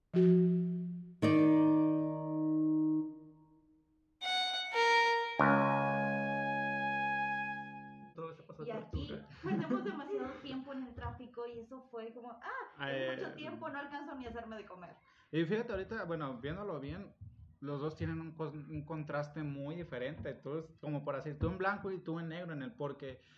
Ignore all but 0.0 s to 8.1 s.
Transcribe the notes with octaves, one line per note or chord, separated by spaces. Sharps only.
F3 F#4
D#3 D#4 D5
F#5
A#4
C#2 G#5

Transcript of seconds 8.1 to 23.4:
Todo se pasó Y aquí perdemos demasiado tiempo en el tráfico y eso fue como, ah, Eh, es mucho tiempo, no alcanzo ni a hacerme de comer. Y fíjate ahorita, bueno, viéndolo bien, los dos tienen un, un contraste muy diferente. Tú, como por así, tú en blanco y tú en negro en el porque,